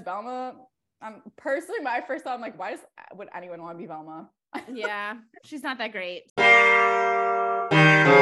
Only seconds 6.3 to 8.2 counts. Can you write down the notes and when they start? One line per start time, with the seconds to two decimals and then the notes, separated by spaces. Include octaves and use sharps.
6.38 G3 A#3
7.71 D#3 G3
8.05 C#3 F3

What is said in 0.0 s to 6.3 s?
Velma, um, personally, my first thought, I'm like, why does would anyone want to be Velma? yeah, she's not that great.